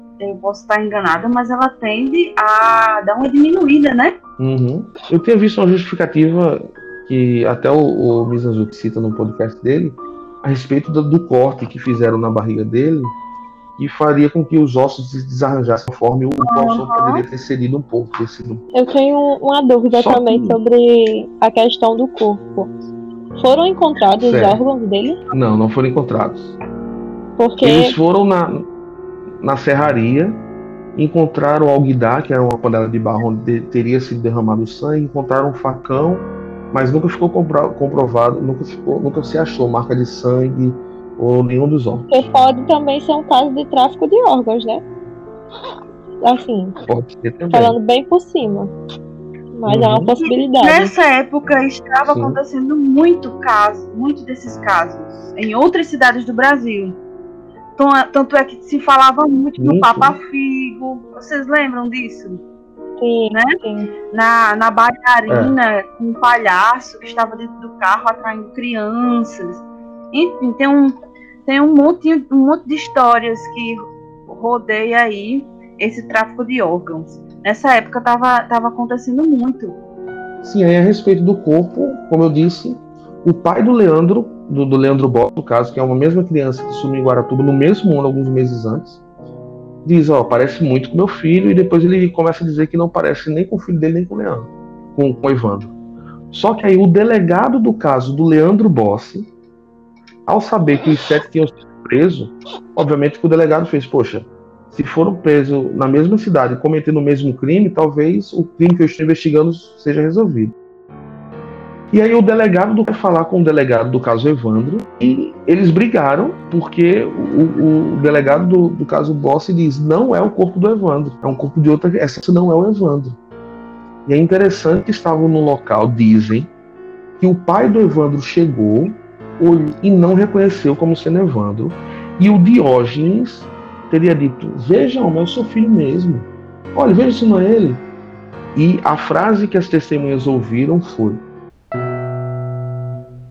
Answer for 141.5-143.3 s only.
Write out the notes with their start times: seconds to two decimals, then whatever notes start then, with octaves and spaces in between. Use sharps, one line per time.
141.72 B2 E5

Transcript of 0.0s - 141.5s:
eu posso estar enganada, mas ela tende a dar uma diminuída, né? Uhum. Eu tinha visto uma justificativa que até o, o Mizanzuki cita no podcast dele, a respeito do, do, corte que fizeram na barriga dele e faria com que os ossos se desarranjassem conforme o uhum. poderia ter cedido um pouco. Ter sido... Eu tenho uma dúvida Só também que... sobre a questão do corpo. Foram encontrados certo. os órgãos dele? Não, não foram encontrados. Porque... Eles foram na, na serraria, encontraram o alguidar, que era uma panela de barro onde teria sido derramado sangue, encontraram um facão mas nunca ficou comprovado, nunca, ficou, nunca se achou marca de sangue ou nenhum dos órgãos. Porque pode também ser um caso de tráfico de órgãos, né? Assim, pode ser também. falando bem por cima. Mas uhum. é uma uhum. possibilidade. Nessa época estava Sim. acontecendo muito caso, muitos desses casos, em outras cidades do Brasil. Tanto é que se falava muito do Papa Figo. Vocês lembram disso? Sim, né? Sim. Na, na bailarina é. com um palhaço que estava dentro do carro atraindo crianças. Enfim, tem um, tem um monte, um monte de histórias que rodeia aí esse tráfico de órgãos. Nessa época estava tava acontecendo muito. Sim, aí a respeito do corpo, como eu disse, O pai do Leandro, do, do Leandro Bob, no caso, que é uma mesma criança que sumiu em Guaratuba no mesmo ano, alguns meses antes, diz, ó, parece muito com meu filho, e depois ele começa a dizer que não parece nem com o filho dele, nem com o Leandro, com, com o Evandro. Só que aí o delegado do caso do Leandro Bossi, ao saber que os sete tinham sido presos, obviamente que o delegado fez, poxa, se foram presos na mesma cidade cometendo o mesmo crime, talvez o crime que eu estou investigando seja resolvido. E aí o delegado do falar com o delegado do caso Evandro e eles brigaram porque o, o delegado do, do, caso Bossi diz não é o corpo do Evandro, é um corpo de outra, essa não é o Evandro. E é interessante que estavam no local, dizem que o pai do Evandro chegou e não reconheceu como sendo Evandro. E o Diógenes teria dito: Vejam, o seu filho mesmo. Olha, veja se não é ele. E a frase que as testemunhas ouviram foi: